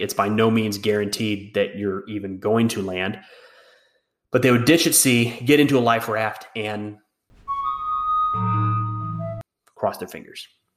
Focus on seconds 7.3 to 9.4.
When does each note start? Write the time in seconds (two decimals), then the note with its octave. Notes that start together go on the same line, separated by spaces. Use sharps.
7.48 C#6
7.64 D#6
8.34 A2 F#3 A#5
8.54 D#4
9.01 E3
9.19 E5